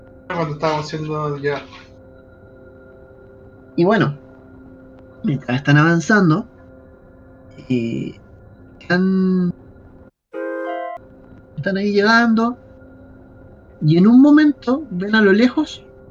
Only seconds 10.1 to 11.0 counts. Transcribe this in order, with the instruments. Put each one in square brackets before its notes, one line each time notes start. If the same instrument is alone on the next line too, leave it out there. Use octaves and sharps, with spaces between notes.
[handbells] E4 G#4 A#4 [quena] C5
[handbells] E5 F5 C6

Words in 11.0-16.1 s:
están ahí llegando, y en un momento ven a lo lejos